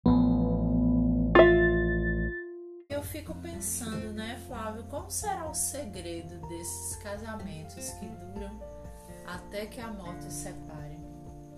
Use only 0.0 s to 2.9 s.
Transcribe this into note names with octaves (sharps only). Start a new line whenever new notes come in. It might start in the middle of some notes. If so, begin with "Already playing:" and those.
A1 F3 B3
F4 E5 A6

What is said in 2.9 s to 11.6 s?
E eu fico pensando, né, Flávio, qual será o segredo desses casamentos que duram até que a morte separe?